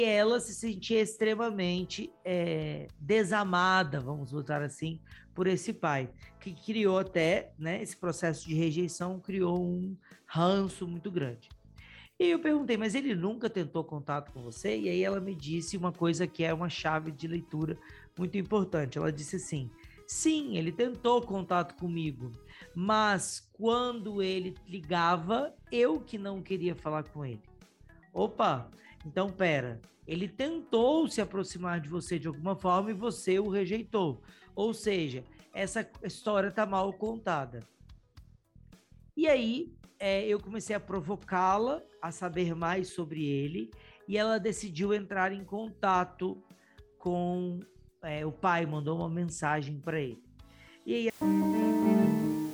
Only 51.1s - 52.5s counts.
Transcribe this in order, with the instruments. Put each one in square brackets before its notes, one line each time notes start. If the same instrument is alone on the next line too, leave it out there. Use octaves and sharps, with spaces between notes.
[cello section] G3 [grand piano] D#4
[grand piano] D#4
[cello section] A3
[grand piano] D#4
[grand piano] G3 [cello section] A3
[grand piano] D#3
D#4